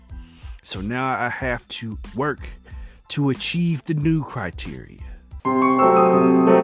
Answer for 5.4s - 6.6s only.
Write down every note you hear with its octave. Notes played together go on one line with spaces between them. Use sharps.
C3 C6
C#6
F#3 A3 C4 E6
D#6
C3
F#3 A3 C4